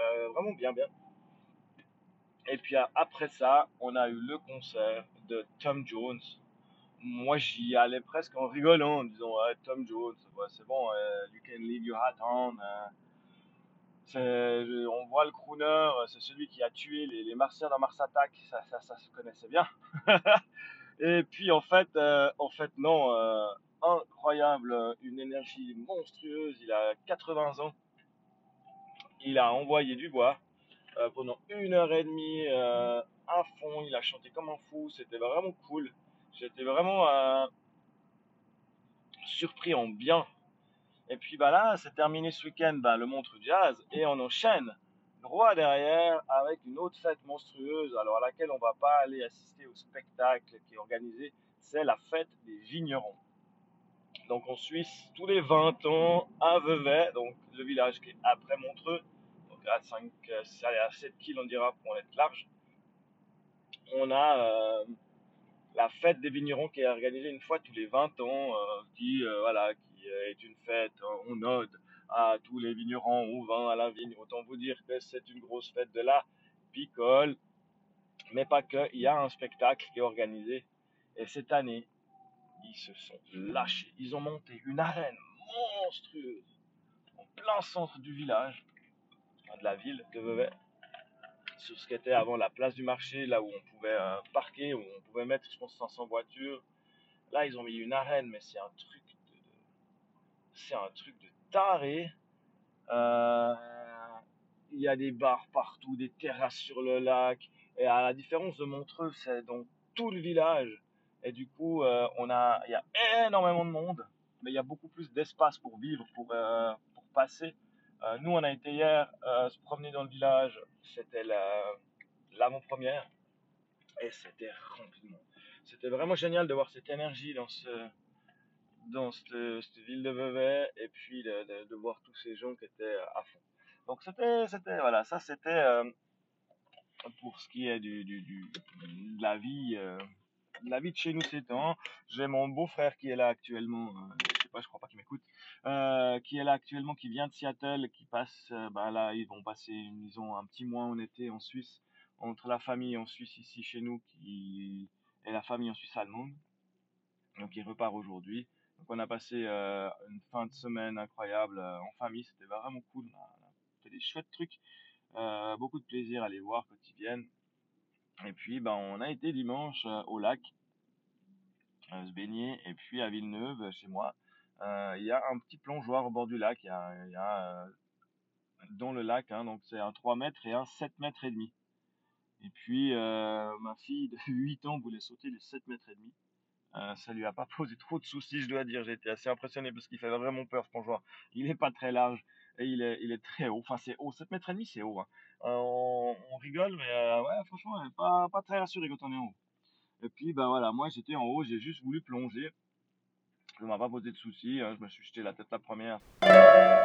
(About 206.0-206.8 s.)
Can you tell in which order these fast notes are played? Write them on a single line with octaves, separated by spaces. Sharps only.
F5 D5 E5 C#5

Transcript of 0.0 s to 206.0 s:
vraiment bien bien. Et puis après ça, on a eu le concert de Tom Jones. Moi, j'y allais presque en rigolant, en disant Tom Jones, c'est bon, you can leave your hat on on voit le crooner, c'est celui qui a tué les, Martiens dans Mars Attack, ça, ça, se connaissait bien. et puis en fait, euh, en fait non, euh, incroyable, une énergie monstrueuse. Il a 80 ans. Il a envoyé du bois euh, pendant une heure et demie à fond. Il a chanté comme un fou. C'était vraiment cool. J'étais vraiment surpris en bien et puis bah là, c'est terminé ce week-end, bah, le Montre Jazz, et on enchaîne droit derrière avec une autre fête monstrueuse, alors à laquelle on va pas aller assister au spectacle qui est organisé, c'est la fête des vignerons. Donc en Suisse, tous les 20 ans, à Vevey, donc le village qui est après Montreux, donc à 5, à 7 km on dira pour être large, on a euh, la fête des vignerons qui est organisée une fois tous les 20 ans, euh, qui euh, voilà, euh, est une fête, on ode à tous les vignerons au vin, à la vigne. Autant vous dire que c'est une grosse fête de la picole, mais pas que. Il y a un spectacle qui est organisé. Et cette année, ils se sont lâchés. Ils ont monté une arène monstrueuse en plein centre du village, de la ville de Vevey, sur ce qui était avant la place du marché, là où on pouvait euh, parquer, où on pouvait mettre, je pense, 500 voitures. Là, ils ont mis une arène, mais c'est un truc c'est un truc de taré. Euh, il y a des bars partout, des terrasses sur le lac. Et à la différence de Montreux, c'est donc tout le village. Et du coup, euh, on a, il y a énormément de monde, mais il y a beaucoup plus d'espace pour vivre, pour, euh, pour passer. Nous, on a été hier se promener dans le village. C'était l'avant-première. Et c'était rempli C'était vraiment génial de voir cette énergie dans ce, dans cette, ville de Vevey et puis de, voir tous ces gens qui étaient à fond. Donc c'était, c'était voilà, ça c'était euh, pour ce qui est du, du, de la vie, euh, de la vie de chez nous ces temps. J'ai mon beau-frère qui est là actuellement, euh, je crois pas qu'il m'écoute, qui est là actuellement, qui vient de Seattle, qui passe, bah là ils vont passer, ils ont un petit mois en été en Suisse, entre la famille en Suisse ici chez nous et la famille en Suisse allemande. Donc il repart aujourd'hui. Donc on a passé euh, une fin de semaine incroyable euh, en famille, c'était vraiment cool. On a, fait des chouettes trucs, euh, beaucoup de plaisir à les voir quand ils viennent. Et puis ben, on a été dimanche au lac, se baigner, et puis à Villeneuve, chez moi, il y a un petit plongeoir au bord du lac. A dans le lac, hein, donc c'est un 3 mètres et un 7 mètres et demi. Et puis ma fille de 8 ans voulait sauter les 7 mètres et demi. Euh, ça lui a pas posé trop de soucis, je dois dire. J'étais assez impressionné parce qu'il fait vraiment peur, ce plongeoir. Il est pas très large et il est, très haut. Enfin, c'est haut. 7 mètres et demi, c'est haut. Hein. Euh, on, rigole, mais euh, ouais, franchement, pas, pas très rassuré quand on est en haut. Et puis, bah voilà, moi j'étais en haut, j'ai juste voulu plonger. Ça m'a pas posé de soucis, hein, je me suis jeté la tête la première